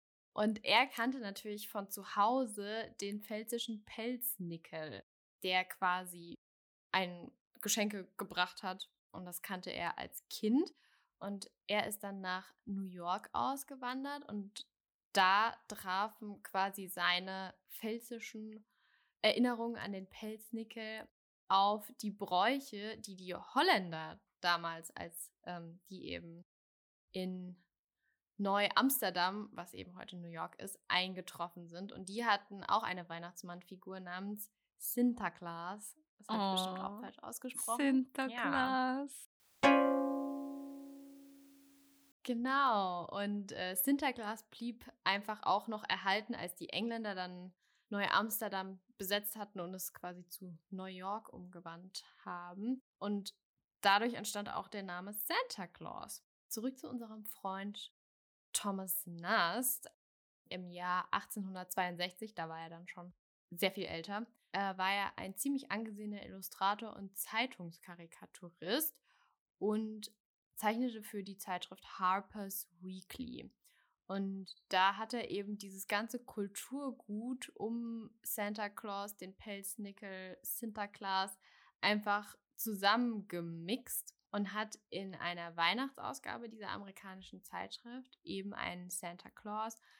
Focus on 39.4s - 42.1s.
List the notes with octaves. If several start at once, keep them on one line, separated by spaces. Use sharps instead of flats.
C#4 F4 C5 D5 G#5 B5